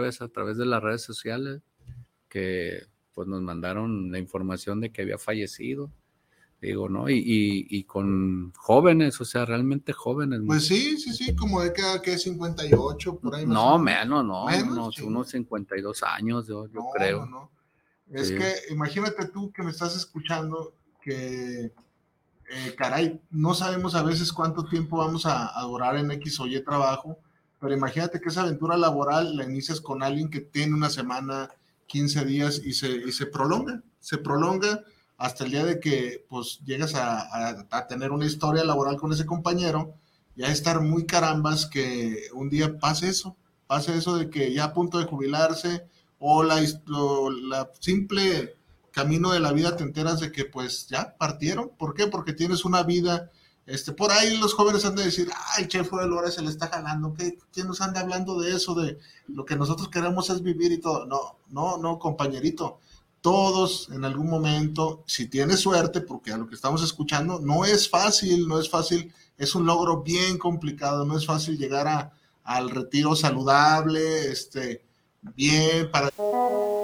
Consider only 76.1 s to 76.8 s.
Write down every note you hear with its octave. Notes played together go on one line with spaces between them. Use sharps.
G#3
B3
G#3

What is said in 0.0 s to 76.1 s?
vez a través de las redes sociales, que pues nos mandaron la información de que había fallecido. Digo, ¿no? Y, y, y con jóvenes, o sea, realmente jóvenes. Pues sí, sí, sí, como de que, que 58, por ahí. No, menos. menos, no, Menos, unos, sí. unos 52 años, yo, yo No, creo. no, no. Es Sí. que imagínate tú que me estás escuchando que, eh, caray, no sabemos a veces cuánto tiempo vamos a, a durar en X o Y trabajo, pero imagínate que esa aventura laboral la inicias con alguien que tiene una semana, 15 días y se, y se prolonga, se prolonga hasta el día de que pues llegas a, tener una historia laboral con ese compañero y a estar muy carambas que un día pase eso, pase eso de que ya a punto de jubilarse o la, la simple camino de la vida te enteras de que pues ya partieron. ¿Por qué? Porque tienes una vida, este, por ahí los jóvenes han de decir, el chef de Lora se le está jalando, ¿qué? ¿quién nos anda hablando de eso? De lo que nosotros queremos es vivir y todo. No, no, no, compañerito. Todos en algún momento, si tienes suerte, porque a lo que estamos escuchando, no es fácil, no es fácil, es un logro bien complicado, no es fácil llegar a, al retiro saludable, este, bien, para